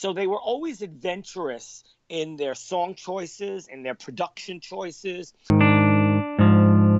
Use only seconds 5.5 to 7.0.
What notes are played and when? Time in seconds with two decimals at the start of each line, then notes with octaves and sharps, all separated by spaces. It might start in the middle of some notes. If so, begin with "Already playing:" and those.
Already playing: G#2 D#3
5.61 D4
6.39 G#2 F3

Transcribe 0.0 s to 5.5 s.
So they were always adventurous in their song choices and their production choices.